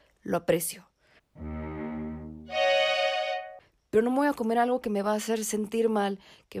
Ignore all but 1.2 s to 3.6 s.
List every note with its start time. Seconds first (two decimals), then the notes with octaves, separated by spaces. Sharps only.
1.38 D#2
2.51 C#5 D#5 F#5